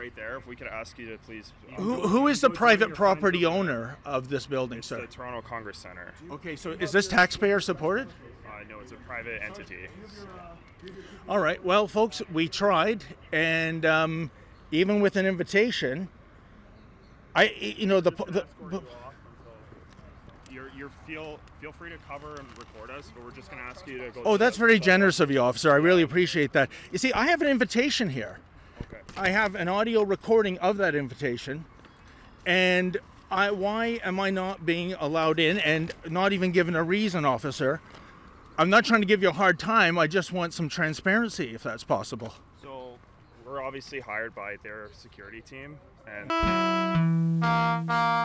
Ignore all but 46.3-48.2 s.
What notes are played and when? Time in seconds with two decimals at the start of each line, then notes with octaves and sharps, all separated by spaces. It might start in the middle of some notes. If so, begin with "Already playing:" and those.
Already playing: E4
46.43 G#3
46.47 F#3
46.95 E3
47.42 A#3
47.89 A#3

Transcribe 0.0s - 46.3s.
right there. If we could ask you to please. Who, who is the private property owner of this building, sir? The Toronto Congress Center. Okay, so is this taxpayer supported? I know it's a private entity. All right. Well, folks, we tried, and um, even with an invitation, I, you know, the, the, the You're, you're feel feel free to cover and record us, but we're just going to ask you to go. oh, that's very generous of you, officer. I really appreciate that. You see, I have an invitation here. Okay. I have an audio recording of that invitation, and I why am I not being allowed in and not even given a reason, officer? I'm not trying to give you a hard time. I just want some transparency, if that's possible. We're obviously hired by their security team, and Yeah.